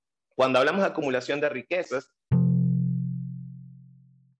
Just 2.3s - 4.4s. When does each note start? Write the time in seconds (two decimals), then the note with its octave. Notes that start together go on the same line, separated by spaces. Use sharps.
2.32 C3 F3